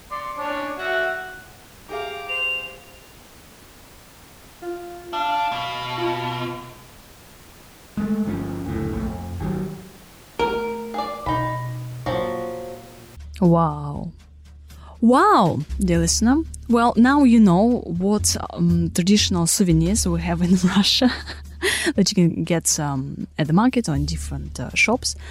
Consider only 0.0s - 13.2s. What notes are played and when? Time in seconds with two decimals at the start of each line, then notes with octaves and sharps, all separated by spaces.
0.11 D5 C6
0.37 C#4 D4 C#5
0.78 F#4 E5 F#5
1.89 G4 G#4 F5 A#5 D6
2.29 C5 F7
4.62 F4
5.13 D4 F5
5.52 B2
5.98 F4
7.97 G#3 A3
8.25 G1 F3 C#4
8.65 F#1 D2 A2
8.91 E1 A#1 A3
9.07 F2
9.40 G#1 D#3 F#3 G3
10.39 A3 A#4
10.94 G#4 D5
11.26 B2 D#4 B5
12.06 A#2 F3 F#3